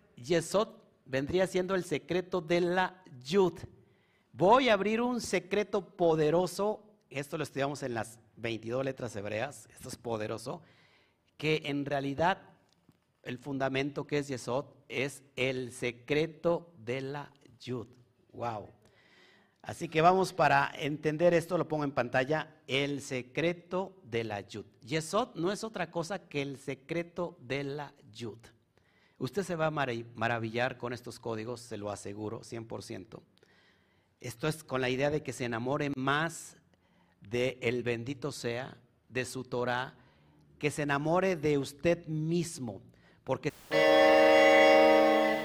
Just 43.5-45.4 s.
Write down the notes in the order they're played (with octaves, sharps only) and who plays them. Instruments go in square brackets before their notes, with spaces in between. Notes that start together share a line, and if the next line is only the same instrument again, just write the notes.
[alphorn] D#3 [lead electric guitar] A3 [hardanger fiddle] C#5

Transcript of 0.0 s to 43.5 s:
Yesod vendría siendo el secreto de la Yud. Voy a abrir un secreto poderoso. Esto lo estudiamos en las 22 letras hebreas. Esto es poderoso que en realidad el fundamento que es Yesod es el secreto de la Yud. Wow. Así que vamos para entender esto, lo pongo en pantalla, el secreto de la Yud. Yesod no es otra cosa que el secreto de la Yud. Usted se va a maravillar con estos códigos, se lo aseguro, 100%. Esto es con la idea de que se enamore más de el bendito sea, de su Torah, que se enamore de usted mismo. Porque